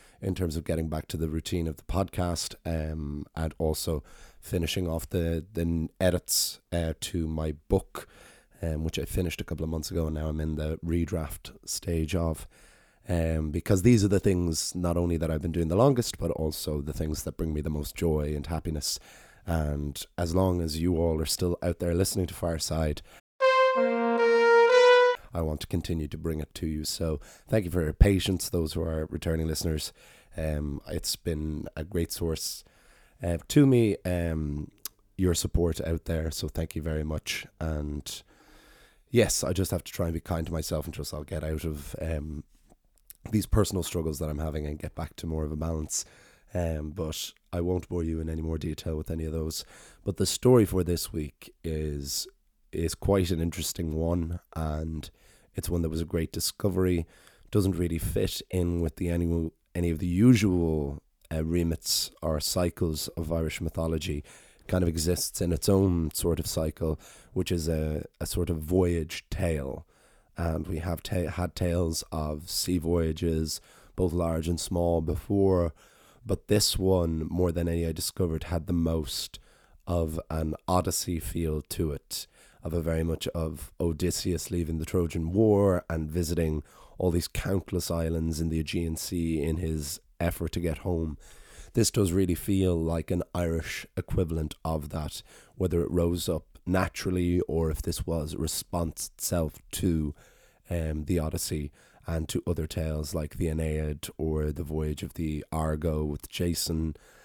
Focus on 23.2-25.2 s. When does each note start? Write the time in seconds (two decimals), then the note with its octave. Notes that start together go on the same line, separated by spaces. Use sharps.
23.40 C5
23.76 A#3
24.18 A#4
24.68 B4